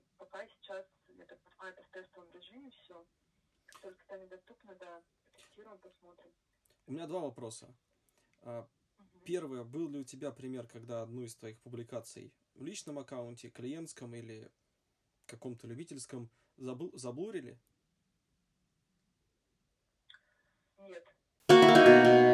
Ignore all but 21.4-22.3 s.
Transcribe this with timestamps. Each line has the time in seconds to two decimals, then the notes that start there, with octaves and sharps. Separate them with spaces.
21.49 A#3 F#4
21.62 E4
21.68 A#3
21.75 D#4 F#4
21.86 B2
22.05 B2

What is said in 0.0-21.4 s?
пока сейчас, я так понимаю, это в тестовом режиме все. Только станет доступно, да, тестируем, посмотрим. У меня два вопроса. Угу. Первое, был ли у тебя пример, когда одну из твоих публикаций в личном аккаунте, клиентском или каком-то любительском забл- заблурили? Нет,